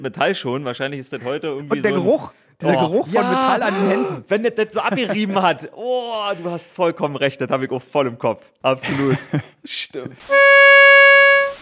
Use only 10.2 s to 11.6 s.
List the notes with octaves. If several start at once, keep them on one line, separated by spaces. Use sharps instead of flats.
C#5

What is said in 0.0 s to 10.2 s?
Metall schon. Wahrscheinlich ist das heute irgendwie Und der so ein- Geruch, dieser Oh, Geruch von ja. Metall an den Händen. Wenn das, das so abgerieben hat. Oh, du hast vollkommen recht. Das habe ich auch voll im Kopf. Absolut. Stimmt.